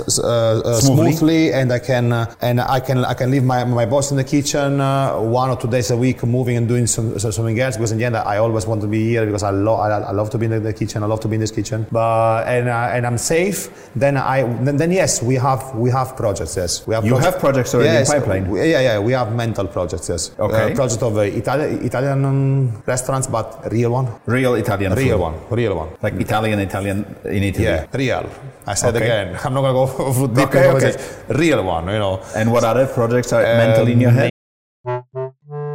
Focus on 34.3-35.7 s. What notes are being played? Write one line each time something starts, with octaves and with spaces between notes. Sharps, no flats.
B2
C3
D3